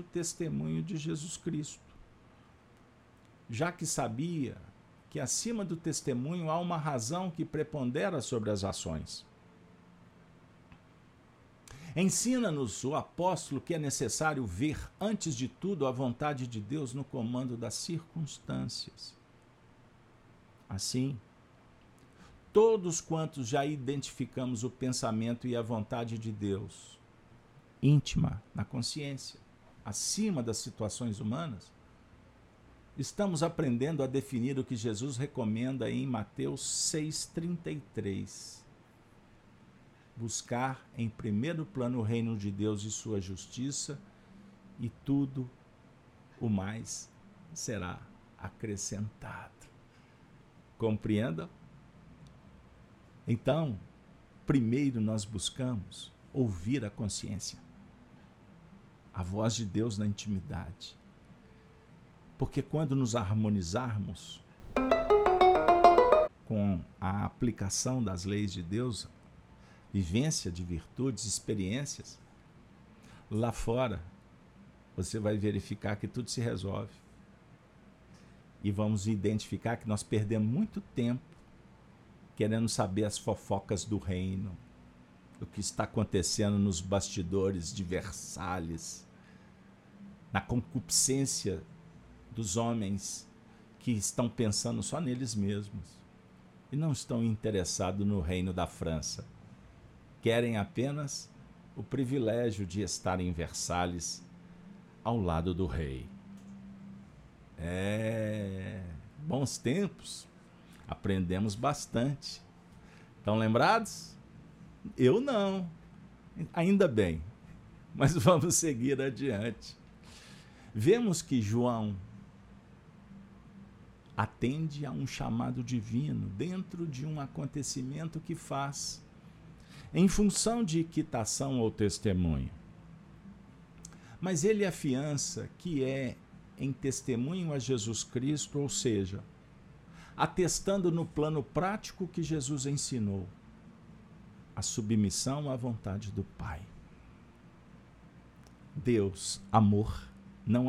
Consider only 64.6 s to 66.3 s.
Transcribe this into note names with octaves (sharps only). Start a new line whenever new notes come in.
C4
E5
G#4
F#4
F#4
D#3
F4
F4
B4
D#5